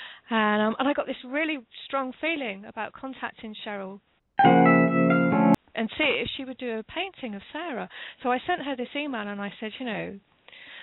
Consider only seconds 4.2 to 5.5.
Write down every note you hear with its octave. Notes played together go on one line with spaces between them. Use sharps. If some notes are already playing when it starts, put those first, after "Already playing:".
G5
C#3 F3 A#3 F#5
E5
E5
F5
D3 F3 A3 C#4